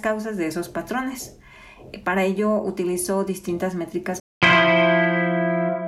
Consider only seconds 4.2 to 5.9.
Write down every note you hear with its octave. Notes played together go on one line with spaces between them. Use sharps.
F3 E4 C5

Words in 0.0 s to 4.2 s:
causas de esos patrones. Para ello utilizo distintas métricas